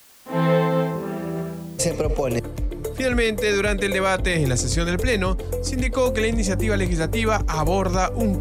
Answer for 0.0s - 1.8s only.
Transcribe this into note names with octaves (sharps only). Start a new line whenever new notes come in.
E3 C4 A4 C5
E2 E3 G3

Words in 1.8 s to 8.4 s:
se propone. Finalmente, durante el debate en la sesión del Pleno, se indicó que la iniciativa legislativa aborda un